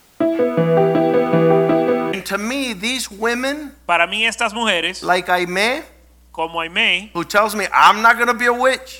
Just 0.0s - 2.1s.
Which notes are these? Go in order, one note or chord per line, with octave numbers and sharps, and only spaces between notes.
E4
B3
E3
G4
E4
B3
E3
G4
E4
B3